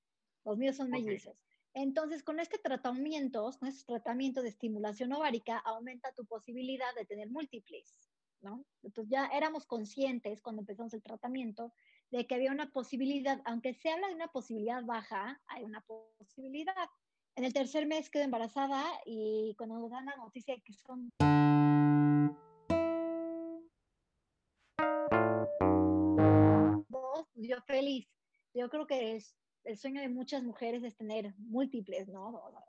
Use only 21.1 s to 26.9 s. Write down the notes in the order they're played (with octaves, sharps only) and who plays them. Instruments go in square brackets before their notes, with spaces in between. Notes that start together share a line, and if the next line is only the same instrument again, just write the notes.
[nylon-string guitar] D3
E4
[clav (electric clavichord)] D#4 F5 [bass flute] D5
[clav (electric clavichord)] A2 F4
[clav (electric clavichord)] F#2 [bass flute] D#4
[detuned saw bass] G#2 [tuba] D#3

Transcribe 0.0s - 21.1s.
Los míos son mellizos. Entonces, con este tratamiento, con este tratamiento de estimulación ovárica, aumenta tu posibilidad de tener múltiples, ¿no? Entonces ya éramos conscientes cuando empezamos el tratamiento de que había una posibilidad, aunque se habla de una posibilidad baja, hay una posibilidad. En el tercer mes quedo embarazada y cuando nos dan la noticia de que son